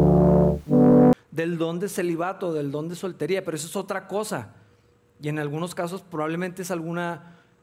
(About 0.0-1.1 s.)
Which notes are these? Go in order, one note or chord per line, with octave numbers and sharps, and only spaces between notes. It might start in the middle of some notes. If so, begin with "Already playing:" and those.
Already playing: D2 D3 F3
D3 F#3 B3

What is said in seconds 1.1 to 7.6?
del don de celibato, del don de soltería, pero eso es otra cosa. Y en algunos casos probablemente es alguna